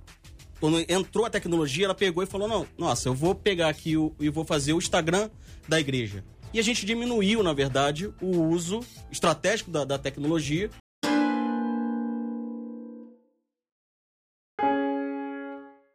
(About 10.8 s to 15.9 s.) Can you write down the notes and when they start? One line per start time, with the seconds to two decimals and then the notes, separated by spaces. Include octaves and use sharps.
11.03 A#3 D4 E4 B4 C5 G#5
14.59 C#4 G#4